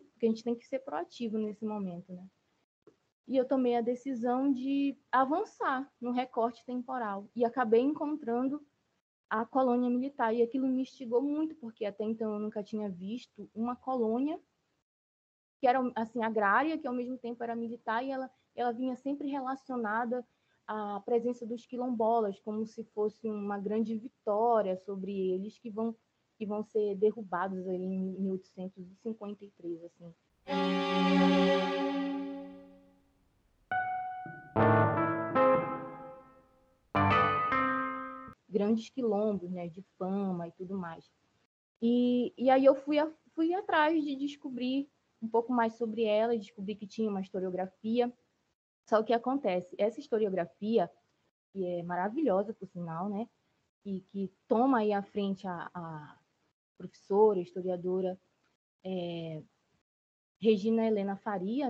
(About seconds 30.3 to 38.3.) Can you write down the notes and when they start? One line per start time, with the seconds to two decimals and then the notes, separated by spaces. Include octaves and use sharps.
30.48 F#3 C#4 G4
33.71 F#5
34.56 A2 D#3 D4
34.97 E4
35.35 C4 G#4 C5
36.95 G2 D3 D5
37.11 A4 B4 D6 D#6
37.52 C4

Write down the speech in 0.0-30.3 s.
porque a gente tem que ser proativo nesse momento, né? E eu tomei a decisão de avançar no recorte temporal. E acabei encontrando a colônia militar. E aquilo me instigou muito, porque até então eu nunca tinha visto uma colônia que era assim agrária, que ao mesmo tempo era militar, e ela, ela vinha sempre relacionada à presença dos quilombolas, como se fosse uma grande vitória sobre eles que vão que vão ser derrubados ali em 1853, assim,